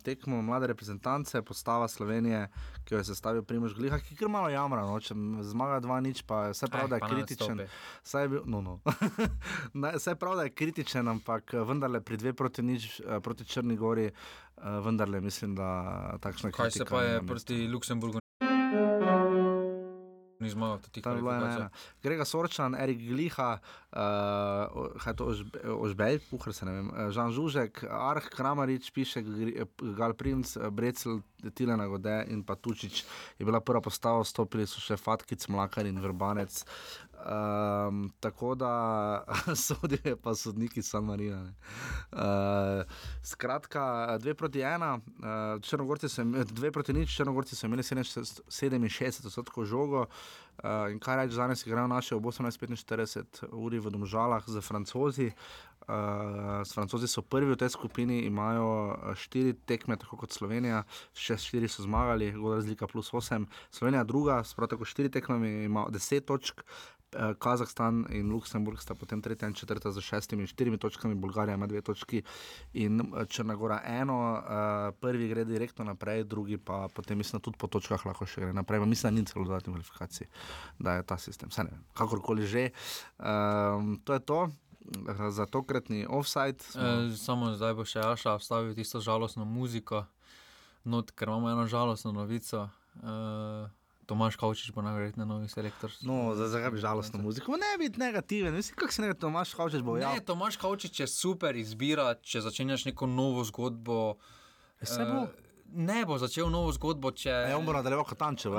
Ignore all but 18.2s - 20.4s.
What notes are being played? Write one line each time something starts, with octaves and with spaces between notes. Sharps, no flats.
C4
G#3
F#3
F#3